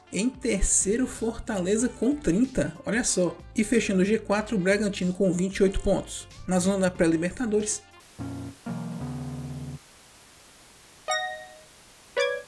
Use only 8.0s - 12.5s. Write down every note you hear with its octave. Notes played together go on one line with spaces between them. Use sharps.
F2 A#2 C#4
B2 E3 F#3 A#3
D#2 C#3 B3
D#5 F#5 A#6
B4 C#5 D5 D6 G#6